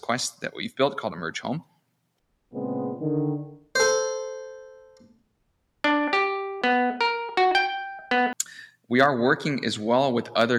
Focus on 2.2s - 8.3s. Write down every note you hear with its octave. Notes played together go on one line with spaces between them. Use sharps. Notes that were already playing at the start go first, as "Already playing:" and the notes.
A#2 C#3 G#3 B3 C4
D3 D#3
A4 C5
D4
G4
B3
A#4
F#4
G5
B3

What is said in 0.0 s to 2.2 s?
Quest that we've built called Emerge Home.